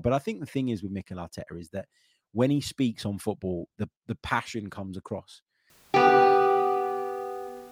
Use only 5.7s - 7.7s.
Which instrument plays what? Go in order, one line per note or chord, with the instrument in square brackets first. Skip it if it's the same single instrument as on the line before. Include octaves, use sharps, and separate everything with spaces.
[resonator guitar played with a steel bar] B3 G4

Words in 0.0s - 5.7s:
But I think the thing is with Mikel Arteta is that when he speaks on football, the, the passion comes across.